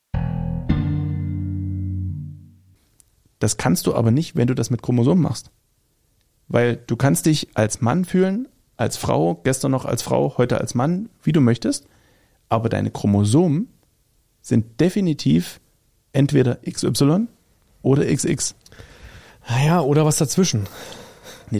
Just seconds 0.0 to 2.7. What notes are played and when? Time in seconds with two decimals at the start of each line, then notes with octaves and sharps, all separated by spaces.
0.14 E1
0.69 F#2 D3 A#3 D4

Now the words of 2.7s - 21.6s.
Das kannst du aber nicht, wenn du das mit Chromosomen machst. Weil du kannst dich als Mann fühlen, als Frau, gestern noch als Frau, heute als Mann, wie du möchtest, aber deine Chromosomen sind definitiv entweder XY oder XX. Naja, oder was dazwischen. Nee,